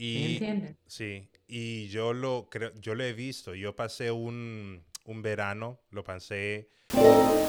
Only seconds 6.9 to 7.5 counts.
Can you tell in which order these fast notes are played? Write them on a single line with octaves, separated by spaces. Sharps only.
C4 D5 A4 D#5 D#4